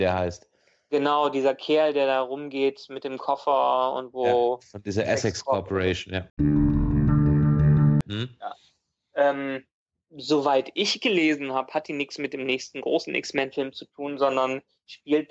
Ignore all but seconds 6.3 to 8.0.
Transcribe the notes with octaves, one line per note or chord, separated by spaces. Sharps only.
D2 D4
E1
E1
D2
D3
D2
D3
D2
D3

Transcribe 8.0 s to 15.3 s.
Hm? ja. Ähm, soweit ich gelesen habe, hat die nichts mit dem nächsten großen X-Men-Film zu tun, sondern spielt